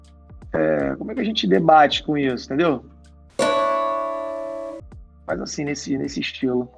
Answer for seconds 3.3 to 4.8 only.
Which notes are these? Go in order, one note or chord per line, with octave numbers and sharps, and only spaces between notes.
D4 E4 C#5